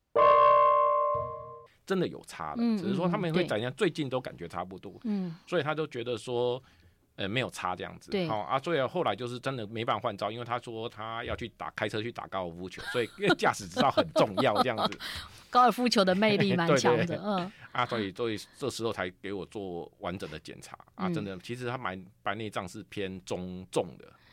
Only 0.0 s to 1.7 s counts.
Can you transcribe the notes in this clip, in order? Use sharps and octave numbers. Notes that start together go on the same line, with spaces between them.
A#4 D5 D#5 C6 C#6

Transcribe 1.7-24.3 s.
真的有差的。只是说他们会怎样，最近都感觉差不多。嗯，所以他就觉得说，呃，没有差这样子。对，好啊，所以后来就是真的没办法换照，因为他说他要去打开车去打高尔夫球，所以驾驶执照很重要这样子。高尔夫球的魅力蛮 强的，嗯啊，所以所以这时候才给我做完整的检查啊，真的，其实他蛮白内障是偏中重的。